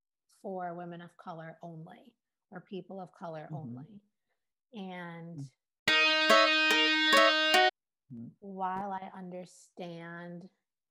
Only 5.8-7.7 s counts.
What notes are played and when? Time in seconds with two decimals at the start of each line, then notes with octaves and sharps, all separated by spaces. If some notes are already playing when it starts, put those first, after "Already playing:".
5.88 D#4 A#4
6.29 C#5 E5
6.71 A#4
7.13 C#5 E5
7.54 F#4